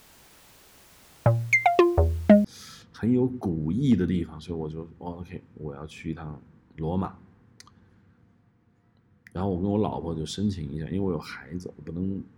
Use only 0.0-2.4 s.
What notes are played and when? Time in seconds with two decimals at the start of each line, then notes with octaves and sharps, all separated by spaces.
1.26 A#2
1.53 C7
1.66 F5
1.79 F4
1.98 E2
2.30 G#3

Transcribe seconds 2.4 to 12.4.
很有古意的地方，所以我就 OK，我要去一趟 罗马。然后我跟我老婆就申请一下，因为我有孩子，我不能。